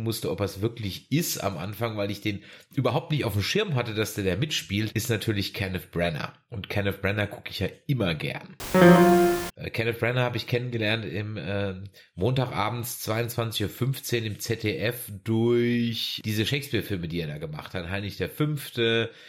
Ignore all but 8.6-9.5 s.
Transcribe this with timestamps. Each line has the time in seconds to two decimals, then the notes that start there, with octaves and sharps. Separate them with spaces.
8.74 F#3
8.81 F3
8.88 F#3
8.95 F4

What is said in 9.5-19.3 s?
Äh, Kenneth Brenner habe ich kennengelernt im äh, Montagabends 22.15 Uhr im ZDF durch diese Shakespeare-Filme, die er da gemacht hat. Heinrich der Fünfte,